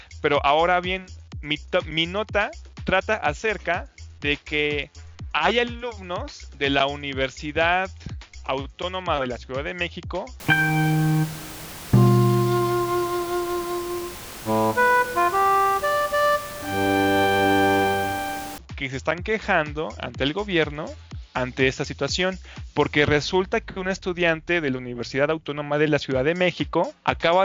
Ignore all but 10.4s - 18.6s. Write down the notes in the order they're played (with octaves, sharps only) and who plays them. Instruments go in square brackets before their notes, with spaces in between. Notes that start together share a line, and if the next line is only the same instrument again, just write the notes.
[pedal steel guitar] D#3 G5 G6
[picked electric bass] B2 G3 [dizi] F4
[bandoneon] A2
B4
F4
G4
D5
D5
[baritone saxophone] G2 [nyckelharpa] D4 G5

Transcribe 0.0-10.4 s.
Pero ahora bien, mi, mi nota trata acerca de que hay alumnos de la Universidad Autónoma de la Ciudad de México